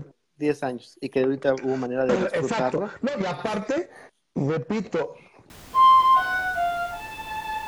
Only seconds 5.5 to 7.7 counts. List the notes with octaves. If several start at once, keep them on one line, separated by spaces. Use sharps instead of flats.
C6
F#5
F5
A5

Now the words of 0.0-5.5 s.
De- 10. 10 años. Y que ahorita hubo manera de Exacto. disfrutarlo. No, y aparte, repito,